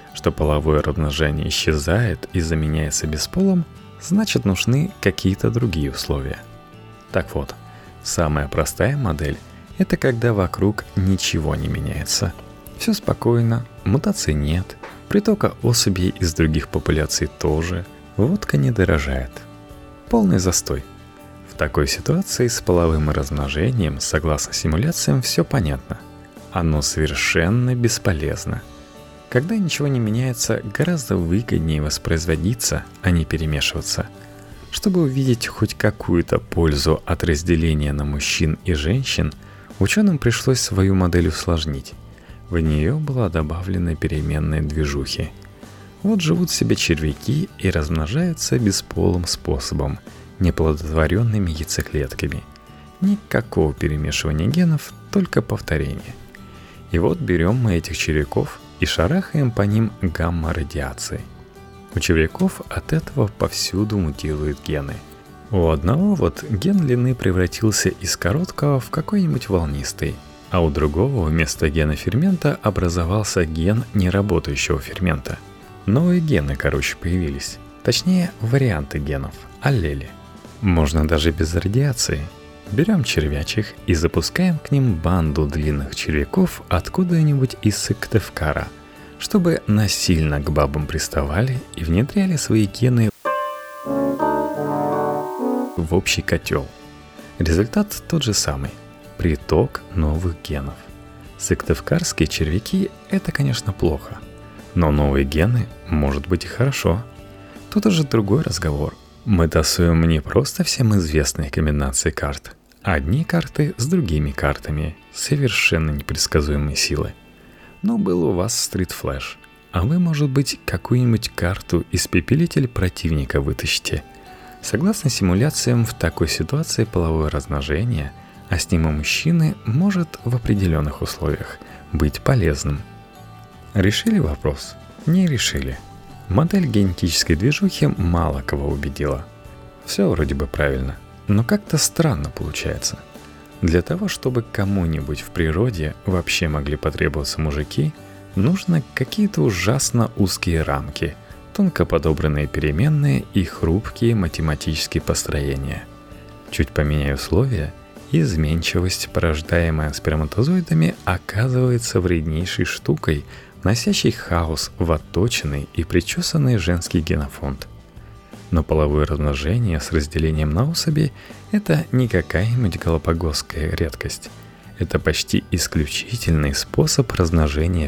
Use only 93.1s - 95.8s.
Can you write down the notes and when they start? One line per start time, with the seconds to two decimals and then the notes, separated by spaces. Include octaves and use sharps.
93.25 C5 D5
93.85 D2 B2 C#4
94.19 D2 D4 D#4
94.55 G#2 B2 D3
94.92 F#4
95.40 B3 C#4 A4